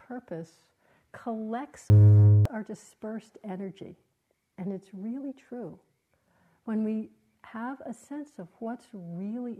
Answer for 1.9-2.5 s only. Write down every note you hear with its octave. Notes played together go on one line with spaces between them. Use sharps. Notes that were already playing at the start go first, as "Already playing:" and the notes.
Already playing: G#2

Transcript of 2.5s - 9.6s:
our dispersed energy. And it's really true. When we have a sense of what's really